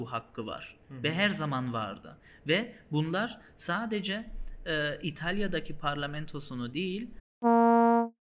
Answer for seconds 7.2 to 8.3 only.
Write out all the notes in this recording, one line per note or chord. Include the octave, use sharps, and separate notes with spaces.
A#3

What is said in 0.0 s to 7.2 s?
bu hakkı var. Ve her zaman vardı. Ve bunlar sadece e, İtalya'daki parlamentosunu değil,